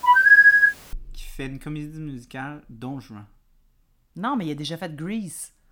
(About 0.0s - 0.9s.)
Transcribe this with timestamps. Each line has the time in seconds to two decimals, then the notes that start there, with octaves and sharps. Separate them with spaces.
0.03 B5
0.14 G6
0.24 G#6